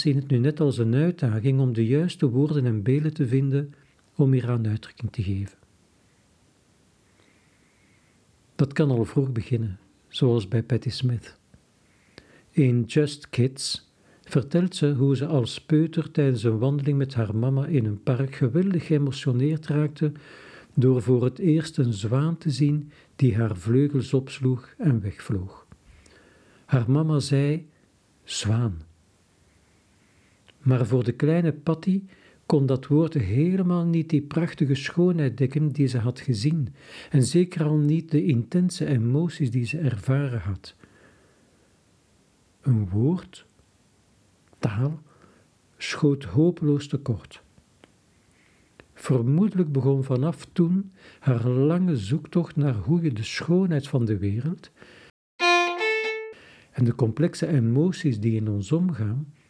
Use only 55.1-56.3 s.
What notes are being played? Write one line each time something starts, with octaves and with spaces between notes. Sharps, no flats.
F4
A4